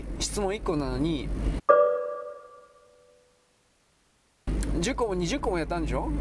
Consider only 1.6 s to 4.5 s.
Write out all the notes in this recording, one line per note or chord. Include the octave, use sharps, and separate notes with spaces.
B4 D5 D6